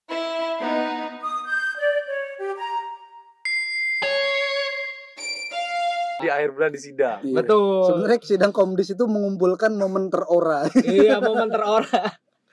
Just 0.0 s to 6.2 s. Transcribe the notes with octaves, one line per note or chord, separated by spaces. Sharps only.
E4
B3 D#4
D#6
G6
D5
C#5
G4
A#5
C7
C#5
D7
F5